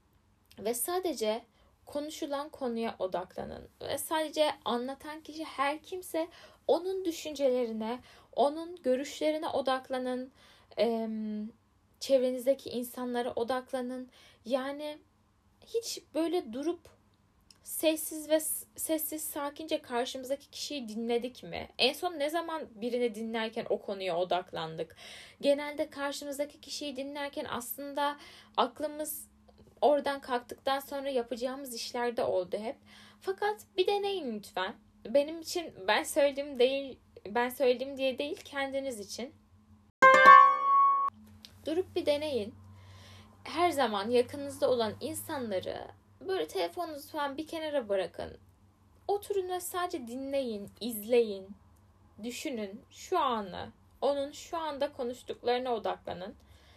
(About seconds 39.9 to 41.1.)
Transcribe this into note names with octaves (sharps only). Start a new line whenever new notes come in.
C5
D5
C#6